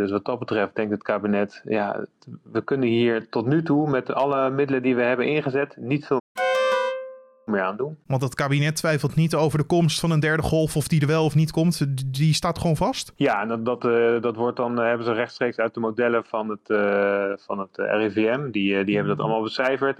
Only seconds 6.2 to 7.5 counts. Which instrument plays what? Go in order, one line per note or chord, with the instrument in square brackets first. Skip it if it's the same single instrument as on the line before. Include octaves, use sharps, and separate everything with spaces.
[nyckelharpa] C5 [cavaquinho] F#5
[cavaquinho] D5
B4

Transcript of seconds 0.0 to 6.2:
Dus wat dat betreft denkt het kabinet, ja, we kunnen hier tot nu toe met alle middelen die we hebben ingezet niet veel